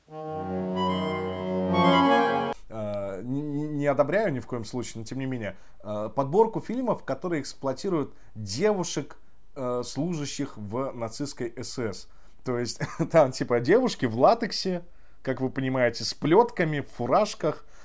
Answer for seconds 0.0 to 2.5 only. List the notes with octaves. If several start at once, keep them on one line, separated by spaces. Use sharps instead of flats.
D#3
F#2
F#3
F#2
B5
D#3 C6
F#2
F#3
F#2
F3
C#6
C#4 C6
B5
A#3
G#5
G5
C#3